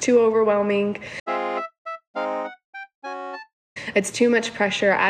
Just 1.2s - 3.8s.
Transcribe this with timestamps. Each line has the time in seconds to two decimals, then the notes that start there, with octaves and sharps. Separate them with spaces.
1.27 G#3 C4 F4 G#4 E5
1.56 E5
1.86 E5
2.15 G#3 C4 D#4 F5
2.45 F#5
2.74 G5
3.04 C#4 F#4 G#5
3.33 A5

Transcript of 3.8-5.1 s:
It's too much pressure. I